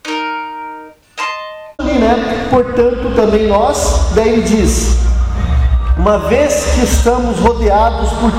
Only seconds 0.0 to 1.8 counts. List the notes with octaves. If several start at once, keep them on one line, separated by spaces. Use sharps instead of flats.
D#4 A#4
D#5 A5 C6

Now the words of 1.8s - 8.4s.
ali, né? Portanto, também nós, daí ele diz: uma vez que estamos rodeados por